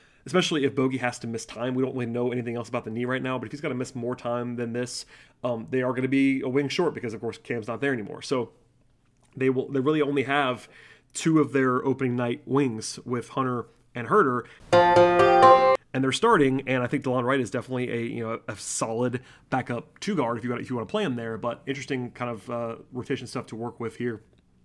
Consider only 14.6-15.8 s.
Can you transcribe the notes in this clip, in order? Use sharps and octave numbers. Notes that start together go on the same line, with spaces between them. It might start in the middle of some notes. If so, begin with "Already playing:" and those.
F3
F3
G4
C4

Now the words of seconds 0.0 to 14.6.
especially if Bogey has to miss time. We don't really know anything else about the knee right now, but if he's got to miss more time than this, um, they are going to be a wing short because, of course, Cam's not there anymore. So they will. They really only have two of their opening night wings with Hunter and Huerter,